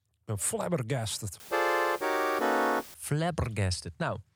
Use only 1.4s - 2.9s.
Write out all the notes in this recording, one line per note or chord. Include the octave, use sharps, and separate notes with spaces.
F4 G#4 A4 C5 D5
D#4 F#4 G4 A#4 C#5 D6
A#3 C#4 D#4 F#4 A4 B4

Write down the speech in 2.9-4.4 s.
Flabbergasted. Nou,